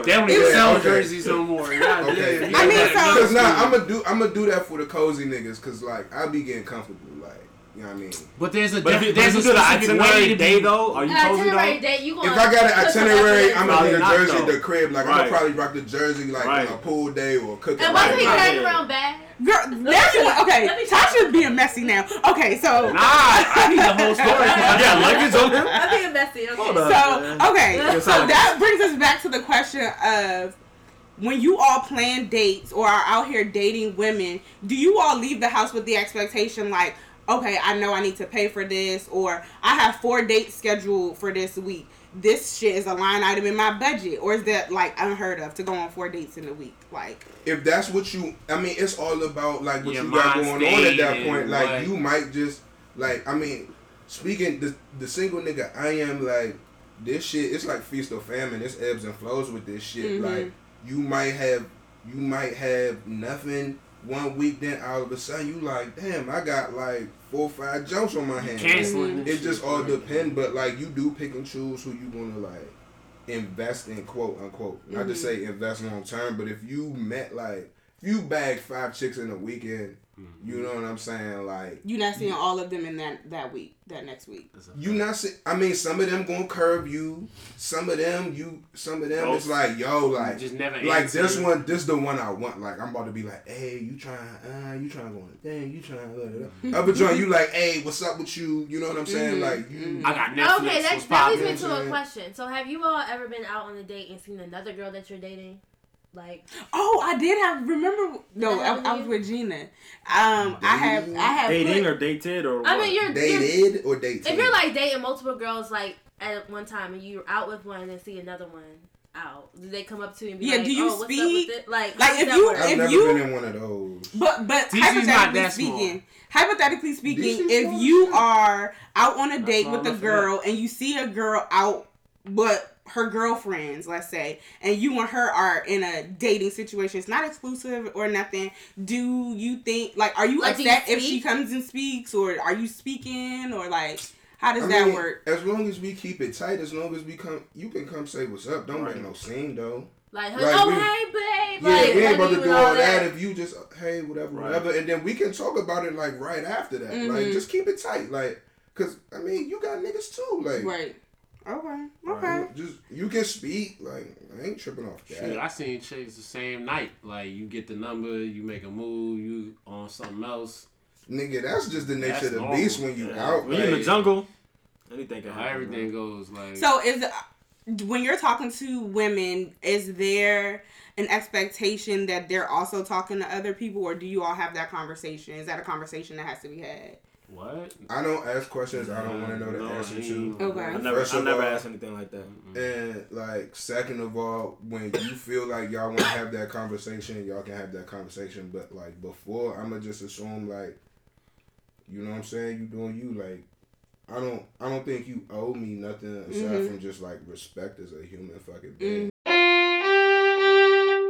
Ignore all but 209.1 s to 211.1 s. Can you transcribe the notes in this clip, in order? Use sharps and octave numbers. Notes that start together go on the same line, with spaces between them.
F4
G4
G4